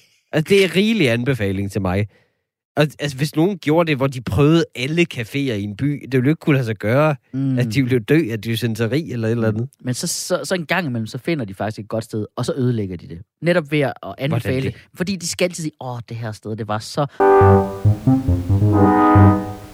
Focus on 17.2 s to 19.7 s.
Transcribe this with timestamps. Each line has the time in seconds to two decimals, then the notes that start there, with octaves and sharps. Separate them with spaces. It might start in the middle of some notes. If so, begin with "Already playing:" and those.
Already playing: B3 D4 G4
17.41 G2
17.85 G#2
18.07 C3
18.28 F2
18.49 G2
18.61 G#2
18.71 G2 G#3 B3 D#4
19.15 G2